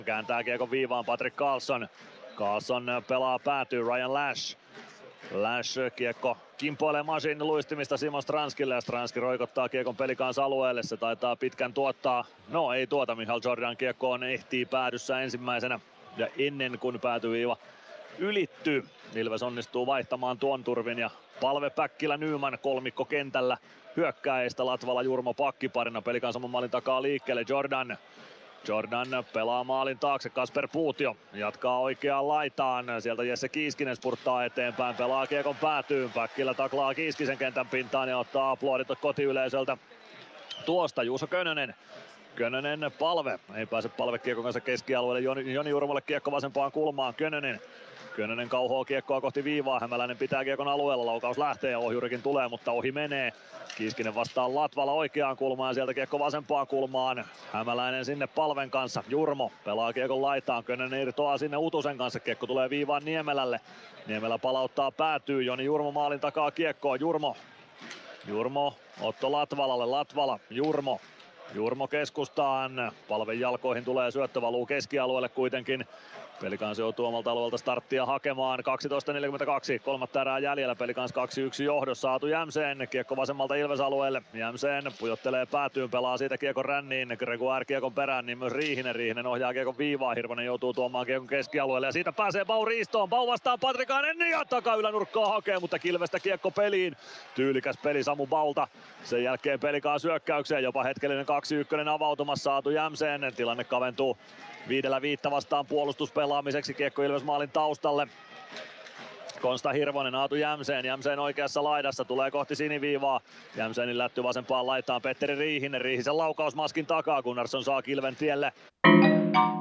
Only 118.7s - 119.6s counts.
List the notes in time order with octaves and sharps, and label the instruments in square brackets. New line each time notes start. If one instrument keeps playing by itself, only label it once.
[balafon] E3 F3 G#3 D4 E4 F4
D#5 G5
F#5 A#5 C6 D6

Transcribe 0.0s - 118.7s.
kääntää kiekon viivaan Patrick Carlson. Carlson pelaa päätyy Ryan Lash. Lash kiekko kimpoilee Masin luistimista Simon Stranskille ja Stranski roikottaa kiekon pelikans alueelle. Se taitaa pitkän tuottaa. No ei tuota, Mihal Jordan kiekko on ehtii päädyssä ensimmäisenä. Ja ennen kuin päätyviiva ylittyy, Ilves onnistuu vaihtamaan tuon turvin ja palve Päkkilä Nyman kolmikko kentällä. Hyökkääjistä Latvala Jurmo pakkiparina pelikan saman maalin takaa liikkeelle Jordan. Jordan pelaa maalin taakse, Kasper Puutio jatkaa oikeaan laitaan. Sieltä Jesse Kiiskinen spurttaa eteenpäin, pelaa kiekon päätyyn. Päkkilä taklaa Kiiskisen kentän pintaan ja ottaa aplodit kotiyleisöltä. Tuosta Juuso Könönen Könönen palve, ei pääse palve kiekon kanssa keskialueelle, Joni, Joni Jurmolle kiekko vasempaan kulmaan, Könönen Könönen kauhoo kiekkoa kohti viivaa, Hämäläinen pitää kiekon alueella, laukaus lähtee ohjurikin tulee, mutta ohi menee. Kiiskinen vastaa Latvala oikeaan kulmaan ja sieltä kiekko vasempaan kulmaan. Hämäläinen sinne palven kanssa, Jurmo pelaa kiekon laitaan, Könönen irtoaa sinne Utusen kanssa, kiekko tulee viivaan Niemelälle. Niemelä palauttaa päätyy, Joni Jurmo maalin takaa kiekkoa, Jurmo Jurmo Otto Latvalalle, Latvala, Jurmo Jurmo keskustaan. Palven jalkoihin tulee syöttö, valuu keskialueelle kuitenkin. Pelikans joutuu omalta alueelta starttia hakemaan. 12.42, kolmatta erää jäljellä. Pelikans 2-1 johdossa. Saatu Jämseen, kiekko vasemmalta Ilves-alueelle. Jämseen pujottelee päätyyn, pelaa siitä kiekon ränniin. Gregoire kiekon perään, niin myös Riihinen. Riihinen ohjaa kiekon viivaa. Hirvonen joutuu tuomaan kiekon keskialueelle ja siitä pääsee Bau Riistoon. Bau vastaan Patrikainen ja takaylänurkkaa hakee, mutta Kilvestä kiekko peliin. Tyylikäs peli Samu Baulta. Sen jälkeen pelikaa syökkäykseen, jopa hetkellinen 2-1 avautumassa saatu Jämseen. Tilanne kaventuu viidellä viitta vastaan puolustuspelaamiseksi. Kiekko Ilves maalin taustalle. Konsta Hirvonen, Aatu Jämseen. Jämseen oikeassa laidassa tulee kohti siniviivaa. Jämseenin lätty vasempaan laitaan Petteri Riihinen. Riihisen laukaus maskin takaa. Gunnarsson saa kilven tielle.